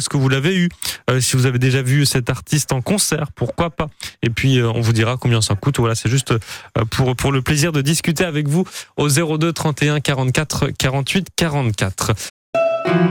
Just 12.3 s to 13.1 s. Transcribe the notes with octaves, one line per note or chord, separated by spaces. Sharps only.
E5
E3 F3 F#4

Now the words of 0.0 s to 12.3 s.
est-ce que vous l'avez eu. Euh, si vous vous avez déjà vu cet artiste en concert, pourquoi pas? Et puis on vous dira combien ça coûte. Voilà, c'est juste pour pour le plaisir de discuter avec vous au 02 31 44 48 44.